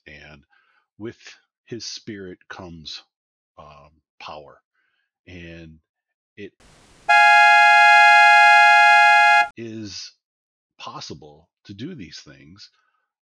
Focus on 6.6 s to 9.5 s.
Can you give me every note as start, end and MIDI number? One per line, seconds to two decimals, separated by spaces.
7.09 9.41 77
7.09 9.41 80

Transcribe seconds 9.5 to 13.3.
is possible to do these things,